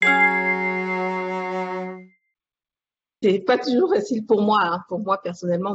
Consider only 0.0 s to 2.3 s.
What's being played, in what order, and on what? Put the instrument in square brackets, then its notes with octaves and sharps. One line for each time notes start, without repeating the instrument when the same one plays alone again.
[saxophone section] F#3 [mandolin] C#4 G4 G#4 [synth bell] C7